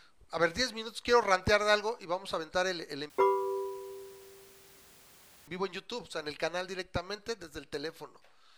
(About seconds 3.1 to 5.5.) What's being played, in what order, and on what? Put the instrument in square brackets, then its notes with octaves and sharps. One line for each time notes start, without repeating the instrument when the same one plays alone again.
[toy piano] G4 B4 B5 D6